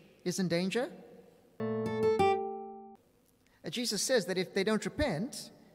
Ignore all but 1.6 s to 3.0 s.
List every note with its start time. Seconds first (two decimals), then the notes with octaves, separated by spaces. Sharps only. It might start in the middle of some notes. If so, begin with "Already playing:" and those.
Already playing: A#2 A3
1.86 A4
2.03 A4
2.19 G4